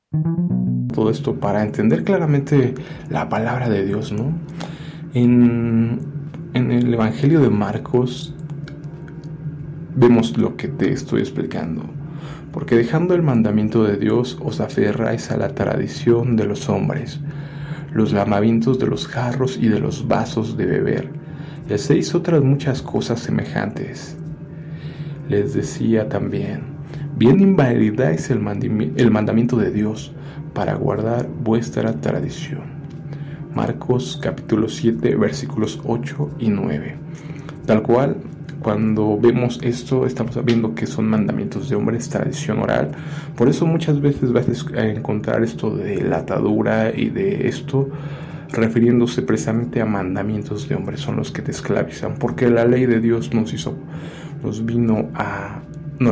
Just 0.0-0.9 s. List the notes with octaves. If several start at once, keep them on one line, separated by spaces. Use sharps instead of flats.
D#3
E3
F3
B2 F#3
B2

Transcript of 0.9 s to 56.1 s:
todo esto para entender claramente la palabra de Dios, ¿no? En, en el Evangelio de Marcos vemos lo que te estoy explicando. Porque dejando el mandamiento de Dios os aferráis a la tradición de los hombres, los lamamientos de los jarros y de los vasos de beber, y hacéis otras muchas cosas semejantes. Les decía también, bien invalidáis el, el mandamiento de Dios para guardar vuestra tradición. Marcos capítulo 7 versículos 8 y 9. Tal cual, cuando vemos esto, estamos viendo que son mandamientos de hombres, tradición oral. Por eso muchas veces vas a encontrar esto de la atadura y de esto refiriéndose precisamente a mandamientos de hombres, son los que te esclavizan, porque la ley de Dios nos hizo, nos vino a no